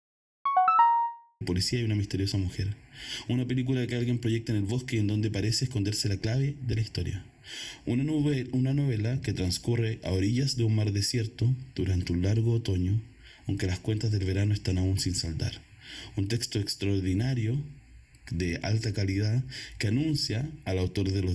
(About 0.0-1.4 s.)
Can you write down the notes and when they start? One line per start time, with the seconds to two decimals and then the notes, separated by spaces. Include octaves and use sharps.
0.45 C#6
0.57 F#5
0.68 E6
0.79 A#5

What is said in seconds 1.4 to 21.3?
policía y una misteriosa mujer. Una película que alguien proyecta en el bosque en donde parece esconderse la clave de la historia. Una, una novela que transcurre a orillas de un mar desierto durante un largo otoño, aunque las cuentas del verano están aún sin saldar. Un texto extraordinario de alta calidad que anuncia al autor de Los